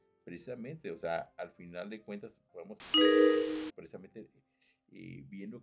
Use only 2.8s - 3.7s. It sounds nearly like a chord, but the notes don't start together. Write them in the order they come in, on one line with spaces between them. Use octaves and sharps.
D#4 B4 G#4 A#4